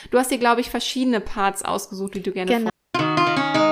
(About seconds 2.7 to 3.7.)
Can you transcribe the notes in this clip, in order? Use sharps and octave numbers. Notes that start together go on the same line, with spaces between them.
F4
D#3 F#4
F4
D#3
C#4
G#3 D#4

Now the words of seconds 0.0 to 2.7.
Du hast dir, glaube ich, verschiedene Parts ausgesucht, die du gerne genau.